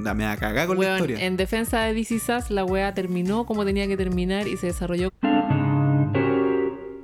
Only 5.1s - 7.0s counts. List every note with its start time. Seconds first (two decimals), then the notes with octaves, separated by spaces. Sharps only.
5.23 G#3 C4 D4 A4 F5
5.50 G#2 C#3 G#3 D4 D#4
6.14 C#4 F#4 G4 A#4 C5 C#5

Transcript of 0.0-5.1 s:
Me va a cagar con la historia. en defensa de DC Sass, la wea terminó como tenía que terminar y se desarrolló